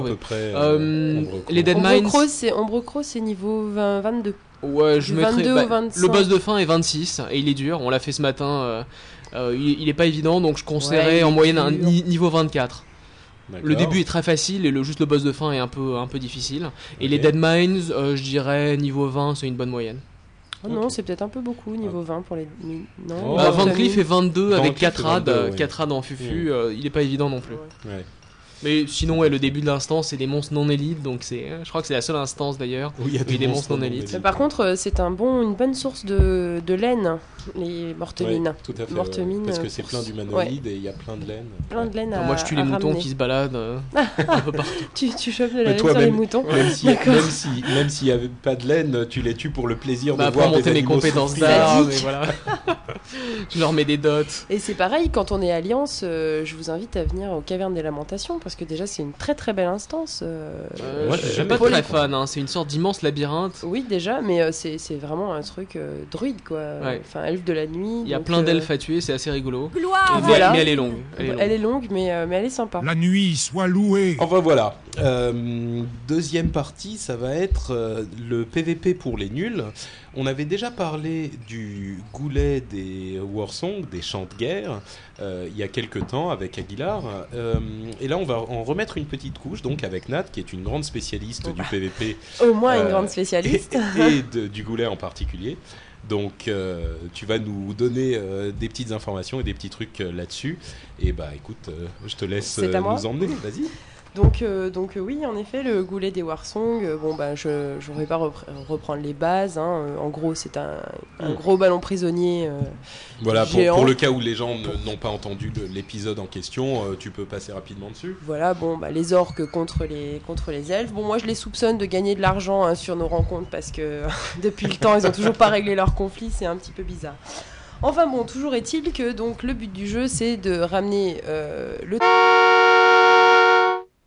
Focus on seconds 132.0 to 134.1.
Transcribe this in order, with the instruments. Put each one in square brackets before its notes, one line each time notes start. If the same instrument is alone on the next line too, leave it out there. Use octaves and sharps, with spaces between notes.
[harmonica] F#4 A#4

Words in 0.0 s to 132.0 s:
à peu près euh, Les Dead Mines. Ombre Crow, c'est niveau 20, 22. Ouais, je mettrais. Bah, le boss de fin est 26 et il est dur. On l'a fait ce matin. Euh, euh, il, est pas évident, donc je conseillerais en moyenne un niveau 24. Le début est très facile et le, juste le boss de fin est un peu, un peu difficile. Et les Dead Mines, euh, je dirais niveau 20, c'est une bonne moyenne. Oh non, c'est peut-être un peu beaucoup, niveau 20 pour les. Non, oh, bah, Van Cleef est 22 avec 4 rad, 4 rad en fufu, il est pas évident non plus. Ouais. Mais sinon, ouais, le début de l'instance, c'est des monstres non élites, donc c'est, je crois que c'est la seule instance d'ailleurs où il y a des, monstres, non élites. par contre, euh, c'est un bon, une bonne source de, de laine, les mortemines. tout à fait. parce que c'est plein d'humanoïdes et il y a plein de laine. Plein de laine. moi, je tue les moutons qui se baladent euh, un peu partout. tu, tu chopes de la laine sur les moutons. Même s'il même s'il n'y avait pas de laine, tu les tues pour le plaisir bah, de voir monter mes compétences d'armes. voilà. je leur mets des dots. Et c'est pareil, quand on est alliance, euh, je vous invite à venir aux cavernes des lamentations parce que déjà c'est une très très belle instance. Euh, euh Moi, je pas très fan. Hein. C'est une sorte d'immense labyrinthe. Oui, déjà, mais euh, c'est vraiment un truc druide quoi. Enfin, elfe de la nuit. Il y a plein d'elfes à tuer, c'est assez rigolo. Gloire. voilà. Mais elle est longue. Elle est longue, elle est longue mais, mais elle est sympa. La nuit soit louée. Enfin voilà. Deuxième partie, ça va être le PVP pour les nuls. On avait déjà parlé du goulet des Warsong, des chants de guerre, euh, il y a quelques temps avec Aguilar. Euh, et là, on va en remettre une petite couche, donc avec Nat, qui est une grande spécialiste du PVP. Au moins une euh, grande spécialiste. Et, du goulet en particulier. Donc, tu vas nous donner des petites informations et des petits trucs là-dessus. Et bah, écoute, je te laisse nous emmener. Vas-y. Donc, euh, donc euh, oui, en effet, le goulet des Warsong, euh, bon, bah, je ne vais pas reprendre les bases. Hein. En gros, c'est un, hmm. gros ballon prisonnier. voilà, pour, le cas où les gens n'ont pas entendu l'épisode en question, tu peux passer rapidement dessus. Voilà, bon, bah, les orques contre les, contre les elfes. Bon, moi, je les soupçonne de gagner de l'argent hein, sur nos rencontres parce que depuis le temps, ils n'ont toujours pas réglé leur conflit. C'est un petit peu bizarre. Enfin bon, toujours est-il que donc le but du jeu c'est de ramener euh, le